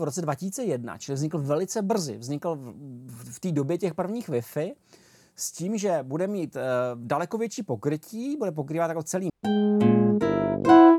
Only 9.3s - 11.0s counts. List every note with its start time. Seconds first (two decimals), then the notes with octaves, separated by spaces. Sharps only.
9.44 G#3 G5
9.80 A#2 C#4
10.21 G1 E4 A#4
10.65 E4 C5 F#5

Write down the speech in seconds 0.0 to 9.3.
v roce 2001, čili vznikl velice brzy. Vznikl v, té době těch prvních Wi-Fi s tím, že bude mít e, daleko větší pokrytí, bude pokrývat jako celý